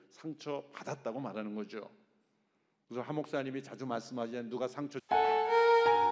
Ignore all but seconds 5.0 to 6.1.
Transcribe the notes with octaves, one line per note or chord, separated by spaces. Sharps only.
A4 F#5 G#5
A#4
G#5 A#5